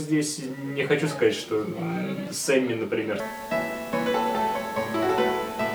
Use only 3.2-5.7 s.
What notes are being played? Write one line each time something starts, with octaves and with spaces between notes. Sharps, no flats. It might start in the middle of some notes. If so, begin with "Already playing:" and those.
Already playing: A3 C#5
E3 E5
E3 C#5
B4
A4
A3 A4
C#5
A2 C#5
E4
F#4
A4
A3 B4
A2 E5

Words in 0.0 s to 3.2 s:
здесь не хочу сказать, что с Эмми, например,